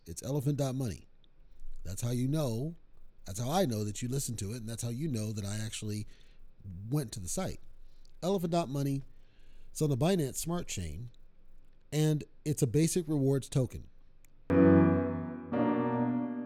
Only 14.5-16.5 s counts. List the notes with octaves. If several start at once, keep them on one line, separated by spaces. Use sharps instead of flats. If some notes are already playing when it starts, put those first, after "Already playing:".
Already playing: F#2 E3 B3
B2 A#3 D4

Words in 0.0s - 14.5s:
It's elephant.money. That's how you know. That's how I know that you listened to it, and that's how you know that I actually went to the site. Elephant.money. It's on the Binance Smart Chain, and it's a basic rewards token.